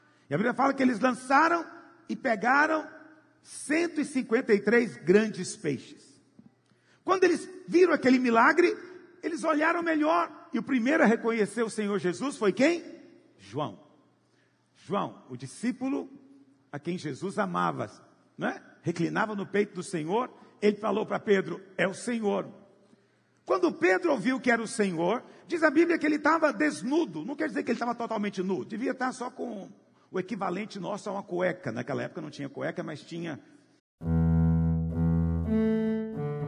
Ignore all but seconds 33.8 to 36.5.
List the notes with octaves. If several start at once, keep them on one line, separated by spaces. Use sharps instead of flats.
E2
E2
A3
D3